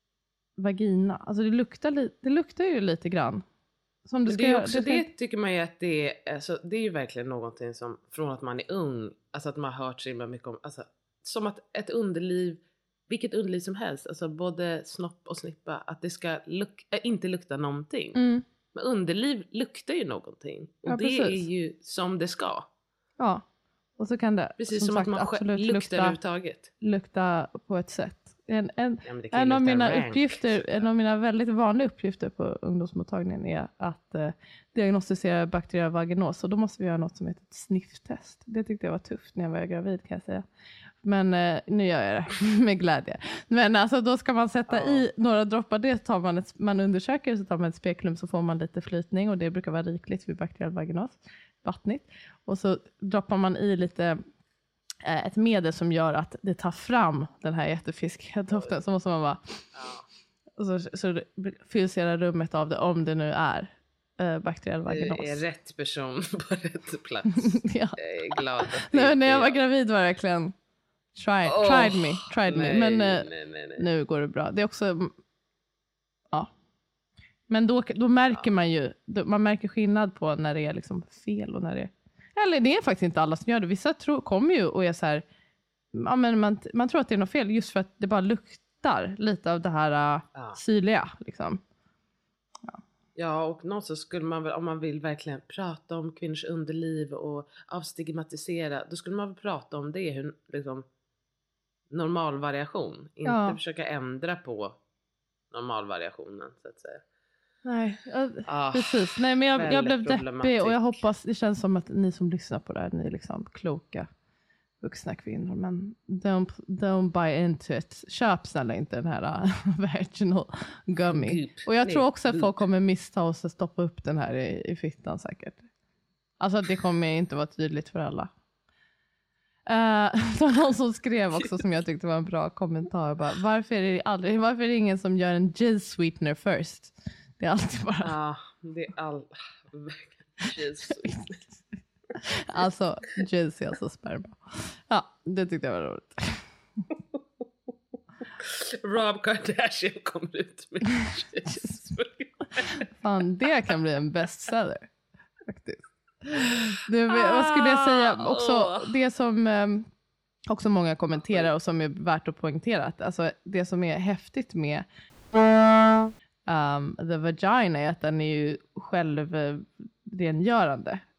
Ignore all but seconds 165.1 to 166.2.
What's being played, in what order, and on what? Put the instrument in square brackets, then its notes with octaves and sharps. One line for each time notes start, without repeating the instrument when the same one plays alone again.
[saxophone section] A3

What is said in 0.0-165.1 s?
vagina, alltså det luktar, li, det luktar ju lite grann. Som det Men ska det, är också, det tycker man ju att det är, alltså, det är ju verkligen någonting som från att man är ung, alltså att man har hört så himla mycket om, alltså, som att ett underliv, vilket underliv som helst, alltså både snopp och snippa, att det ska luk, äh, inte lukta någonting. Mm, Men underliv luktar ju någonting och Ja, det precis. är ju som det ska. ja, och så kan det Precis som, sagt att man absolut luktar lukta, lukta på ett sätt. En, en, Ja, En av, mina rank. uppgifter, en av mina väldigt vanliga uppgifter på ungdomsmottagningen är att eh, diagnostisera bakteriell vaginos. Och då måste vi göra något som heter ett snifftest. Det tyckte jag var tufft när jag var gravid kan jag säga. Men eh, nu gör jag det med glädje. Men alltså då ska man sätta Ja. i några droppar. Det tar man, ett, man undersöker så tar man ett spekulum så får man lite flytning och det brukar vara rikligt vid bakteriell vaginos. Vattnigt. Och så droppar man i lite ett medel som gör att det tar fram den här jättefiskiga doften. Så måste man bara Ja. och så, så fylls hela rummet av det om det nu är eh, bakteriell vaginos. Det är rätt person på rätt plats. ja. Jag är glad att det Nej, när jag var gravid var det verkligen try, Åh, tried me, tried nej, me. Men eh, nej, nej, nu går det bra. Det är också, ja. Men då, då märker man ju, man märker skillnad på när det är liksom fel och när det är, eller det är faktiskt inte alla som gör det. Vissa tror, kommer ju och är så här, ja, men man, man tror att det är något fel just för att det bara luktar lite av det här uh, Ja. syrliga. Liksom. Ja, och någonstans skulle man väl, om man vill verkligen prata om kvinnors underliv och avstigmatisera, då skulle man väl prata om det, hur, liksom, normalvariation. Inte Ja. försöka ändra på normalvariationen, så att säga. Nej, Ah, precis. Nej, men jag, jag blev deppig och jag hoppas, det känns som att ni som lyssnar på det här, ni är liksom kloka vuxna kvinnor. Men don't, don't buy into it. Köp snälla inte den här uh, vaginal gummy. Goop. Och jag tror också att folk kommer missta oss och stoppa upp den här i, i fittan säkert. Alltså det kommer inte vara tydligt för alla. Eh, det var någon som skrev också som jag tyckte var en bra kommentar. Bara, varför, är det aldrig, varför är det ingen som gör en jizz sweetener first? Det är alltid bara, Ja, det är all... Jesus. alltså är alltså sperma. Ja, det tyckte jag var roligt. Rob Kardashian kommer ut med Jesus. Fan, det kan bli en bestseller. Faktiskt. Du, vad skulle jag säga? Också Ah, det som ehm, också många kommenterar och som är värt att poängtera. Att, alltså, det som är häftigt med